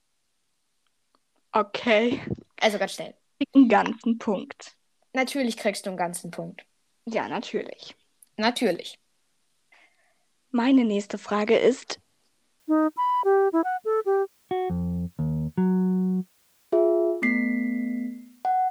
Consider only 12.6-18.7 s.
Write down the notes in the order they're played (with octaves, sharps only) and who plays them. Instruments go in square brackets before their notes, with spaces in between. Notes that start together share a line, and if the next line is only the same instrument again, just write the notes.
[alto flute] D#4
B5
G4
E4
F#5
A4
G4
[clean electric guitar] F#4
F2
D#2
F#3
[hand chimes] F4 G#4 E5
A3 B3 B6 C7
F#5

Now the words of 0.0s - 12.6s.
Okay. Also ganz schnell. Krieg einen ganzen Punkt. Natürlich kriegst du einen ganzen Punkt. Ja, natürlich. Natürlich. Meine nächste Frage ist,